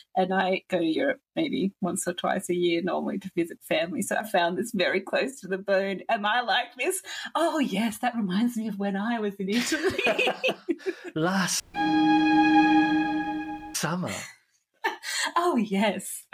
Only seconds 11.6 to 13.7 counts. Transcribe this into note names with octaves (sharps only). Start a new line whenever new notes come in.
D#4 G#5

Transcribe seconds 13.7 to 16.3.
summer. oh yes,